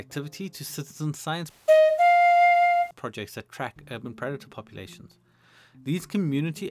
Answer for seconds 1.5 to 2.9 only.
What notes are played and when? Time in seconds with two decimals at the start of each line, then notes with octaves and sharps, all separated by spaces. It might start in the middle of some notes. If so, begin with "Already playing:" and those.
1.68 D#5
1.99 F5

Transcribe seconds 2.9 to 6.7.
projects that track urban predator populations. These community